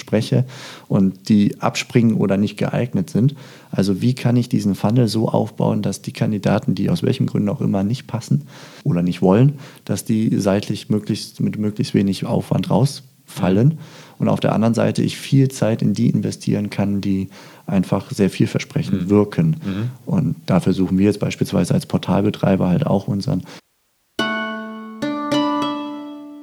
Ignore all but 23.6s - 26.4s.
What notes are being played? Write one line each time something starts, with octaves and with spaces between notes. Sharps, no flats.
A3 F#5
D4
D4 B5
E5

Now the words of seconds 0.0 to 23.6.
spreche und die abspringen oder nicht geeignet sind. Also wie kann ich diesen Funnel so aufbauen, dass die Kandidaten, die aus welchen Gründen auch immer nicht passen oder nicht wollen, dass die seitlich möglichst mit möglichst wenig Aufwand rausfallen und auf der anderen Seite ich viel Zeit in die investieren kann, die einfach sehr vielversprechend mhm. wirken. Mhm. Und da versuchen wir jetzt beispielsweise als Portalbetreiber halt auch unseren